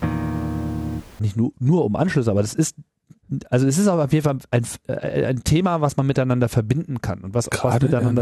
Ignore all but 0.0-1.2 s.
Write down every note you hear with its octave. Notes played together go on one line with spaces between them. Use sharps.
E2 A#2 D#3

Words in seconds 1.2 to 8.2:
nicht nur, nur um Anschlüsse, aber das ist also es ist aber auf jeden Fall ein, äh, ein Thema, was man miteinander verbinden kann und was auch was miteinander